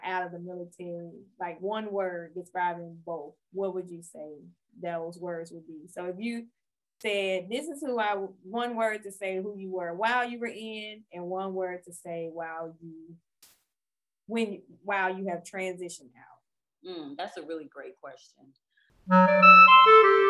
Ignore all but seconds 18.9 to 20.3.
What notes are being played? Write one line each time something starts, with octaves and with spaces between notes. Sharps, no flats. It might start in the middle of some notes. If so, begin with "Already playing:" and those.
F#3
D5
E6
C6
A4
G4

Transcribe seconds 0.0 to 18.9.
out of the military, like one word describing both, what would you say those words would be? So if you said, This is who I one word to say who you were while you were in, and one word to say while you when while you have transitioned out? Mm, that's a really great question.